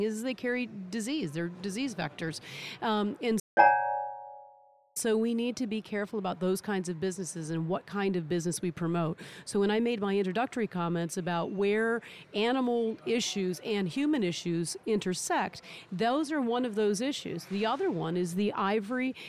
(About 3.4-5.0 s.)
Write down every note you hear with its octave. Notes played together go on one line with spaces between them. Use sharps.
C#5 D5 F#5 G#5 A#5